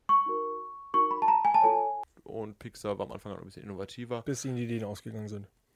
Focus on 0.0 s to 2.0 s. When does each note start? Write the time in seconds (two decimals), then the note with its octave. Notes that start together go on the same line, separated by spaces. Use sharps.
0.09 C#6
0.26 D#4 F#4 A#4
0.94 D#4 F#4 A#4 C#6
1.11 B5
1.22 A5
1.28 A#5
1.45 G#5
1.54 A5
1.62 F4 A4 C#5 G#5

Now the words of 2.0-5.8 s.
und Pixar war am Anfang noch ein bisschen innovativer. Bis ihnen die Ideen ausgegangen sind.